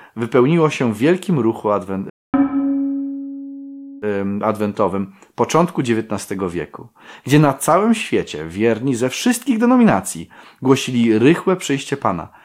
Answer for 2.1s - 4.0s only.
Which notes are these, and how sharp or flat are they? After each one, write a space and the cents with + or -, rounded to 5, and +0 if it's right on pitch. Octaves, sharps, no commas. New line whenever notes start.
C#4 -5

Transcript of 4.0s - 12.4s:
adwentowym początku XIX wieku, gdzie na całym świecie wierni ze wszystkich denominacji głosili rychłe przyjście Pana